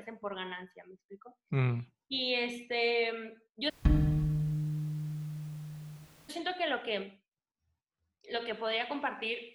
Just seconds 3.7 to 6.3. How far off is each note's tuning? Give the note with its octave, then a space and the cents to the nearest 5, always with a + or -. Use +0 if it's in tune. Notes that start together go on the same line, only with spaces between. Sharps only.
D#3 -40 C#4 +35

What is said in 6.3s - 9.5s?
siento que lo que, lo que podría compartir